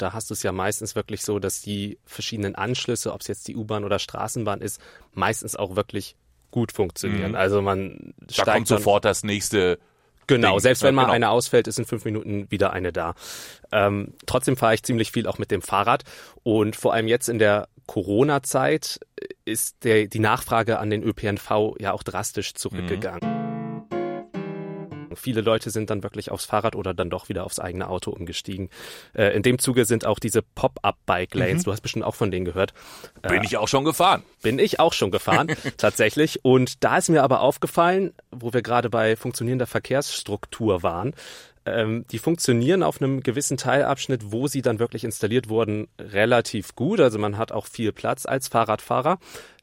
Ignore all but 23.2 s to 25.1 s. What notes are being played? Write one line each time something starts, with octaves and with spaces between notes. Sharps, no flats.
C#3 E3 A3
D#3 G#3 B3 F4 C#5
D#3 E3 G3
D3